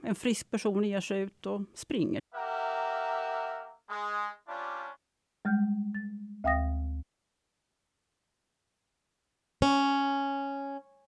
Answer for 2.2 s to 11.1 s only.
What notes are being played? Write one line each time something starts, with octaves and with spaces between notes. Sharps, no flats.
A#3 G4 A#4 E5 F#5
G#3
G3 C#4 D4 F4
G3 G#3 F6 G6
A6
D2 F5 G5 D#6 A#6
C#4